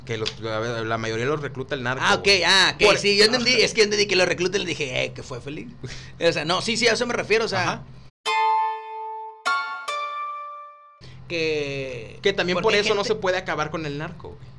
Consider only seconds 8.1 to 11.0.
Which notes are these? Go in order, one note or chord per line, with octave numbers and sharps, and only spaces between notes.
A4 A5 C6 D#6
F#5 A5 C#6 F6
D5 D6